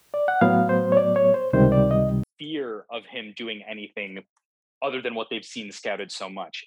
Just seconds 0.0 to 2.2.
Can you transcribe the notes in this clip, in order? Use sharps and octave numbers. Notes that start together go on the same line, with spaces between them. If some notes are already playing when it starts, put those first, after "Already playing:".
D5
F#5
A2 F#3 B3 F5
C5
C#5
D5
C#5
C5
C#2 C3 D#3 G3 C5
D5
D#5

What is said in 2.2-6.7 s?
fear of him doing anything other than what they've seen scouted so much.